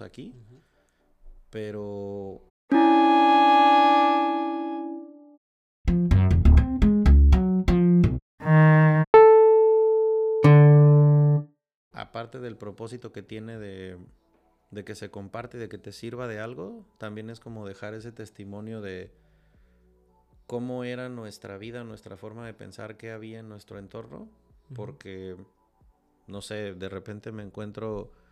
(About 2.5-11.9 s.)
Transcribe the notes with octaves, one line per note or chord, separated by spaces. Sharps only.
C#4 D4 E4 G#5
F3
F#2
E1
D1
C4
G#3
C#2
F#3
F3
B1
D#3
A4
D3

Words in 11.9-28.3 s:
aparte del propósito que tiene de, de que se comparte, de que te sirva de algo, también es como dejar ese testimonio de cómo era nuestra vida, nuestra forma de pensar, qué había en nuestro entorno. Porque no sé, de repente me encuentro